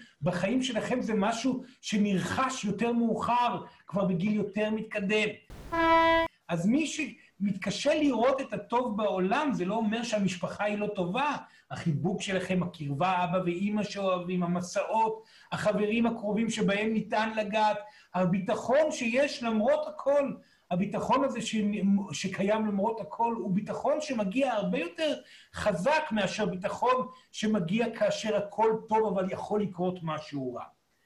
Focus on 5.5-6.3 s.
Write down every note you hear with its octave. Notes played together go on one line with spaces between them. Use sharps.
E4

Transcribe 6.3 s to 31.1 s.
אז מי שמתקשה לראות את הטוב בעולם, זה לא אומר שהמשפחה היא לא טובה. החיבוק שלכם, הקרבה, אבא ואימא שאוהבים, המסעות, החברים הקרובים שבהם ניתן לגעת, הביטחון שיש למרות הכל, הביטחון הזה ש... שקיים למרות הכל הוא ביטחון שמגיע הרבה יותר חזק מאשר ביטחון שמגיע כאשר הכל טוב אבל יכול לקרות משהו רע.